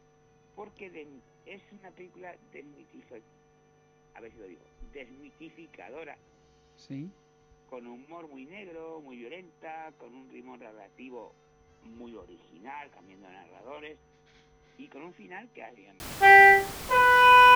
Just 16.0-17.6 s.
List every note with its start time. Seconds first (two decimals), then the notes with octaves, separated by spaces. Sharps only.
16.22 G4
16.91 B4